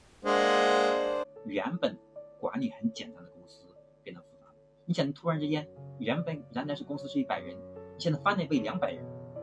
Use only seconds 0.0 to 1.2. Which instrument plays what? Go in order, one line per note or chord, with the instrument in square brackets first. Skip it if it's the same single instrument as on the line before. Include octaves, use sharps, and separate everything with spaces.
[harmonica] G#3 A#3 F#5 [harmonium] D4 C5